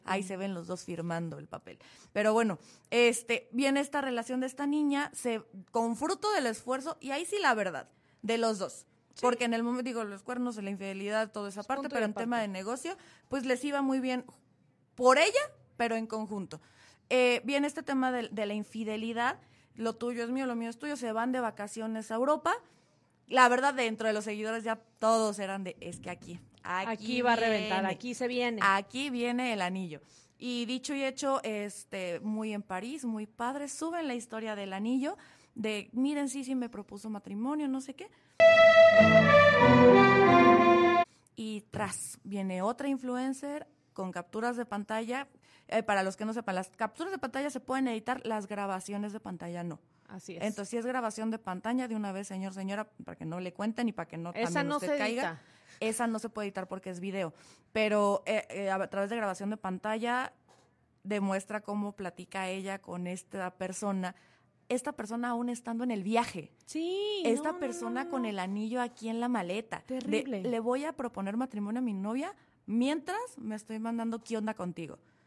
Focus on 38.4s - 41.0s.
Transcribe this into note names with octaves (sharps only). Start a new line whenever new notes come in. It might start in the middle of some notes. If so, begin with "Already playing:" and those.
Already playing: E5
G2 E3 A3 E5
D5
F2 C3 G3 B3 B4
G4
B2 A3 C4 F4
F4